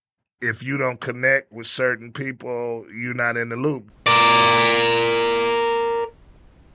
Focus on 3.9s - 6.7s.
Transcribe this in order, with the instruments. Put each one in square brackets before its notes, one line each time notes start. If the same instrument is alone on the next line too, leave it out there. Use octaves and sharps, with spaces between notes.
[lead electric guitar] A#4 D5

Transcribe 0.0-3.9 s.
if you don't connect with certain people, you're not in the loop.